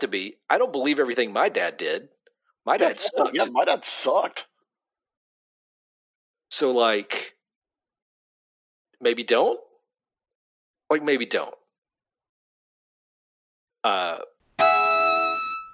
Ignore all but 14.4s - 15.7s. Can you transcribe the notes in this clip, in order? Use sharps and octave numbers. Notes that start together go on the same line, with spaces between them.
E4 G#4 F#5 E6